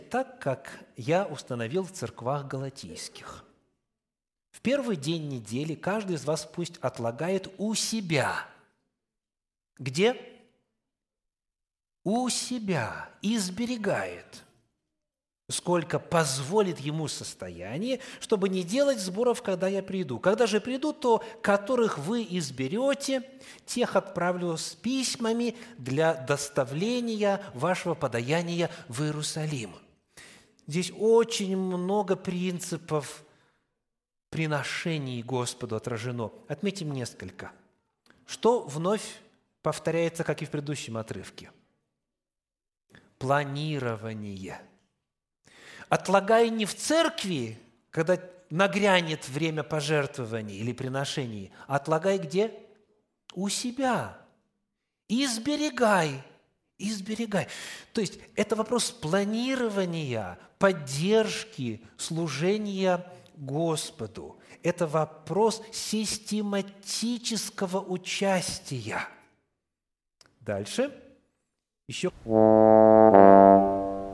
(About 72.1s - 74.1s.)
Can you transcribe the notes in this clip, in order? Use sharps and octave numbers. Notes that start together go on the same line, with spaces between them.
A2
G2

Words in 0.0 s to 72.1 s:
так, как я установил в церквах галатийских. В первый день недели каждый из вас пусть отлагает у себя». Где? У себя и сберегает– сколько позволит ему состояние, чтобы не делать сборов, когда я приду. Когда же приду, то которых вы изберете, тех отправлю с письмами для доставления вашего подаяния в Иерусалим. Здесь очень много принципов приношений Господу отражено. Отметим несколько. Что вновь повторяется, как и в предыдущем отрывке? Планирование– отлагая не в церкви, когда нагрянет время пожертвований или приношений, а отлагай где? У себя. И сберегай, сберегай. То есть это вопрос планирования, поддержки, служения Господу. Это вопрос систематического участия. Дальше. Еще